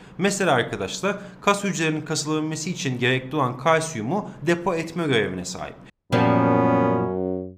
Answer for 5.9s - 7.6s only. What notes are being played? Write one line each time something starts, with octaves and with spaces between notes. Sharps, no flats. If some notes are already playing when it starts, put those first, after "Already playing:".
F#2 A#2 F3 G3 B3 C#4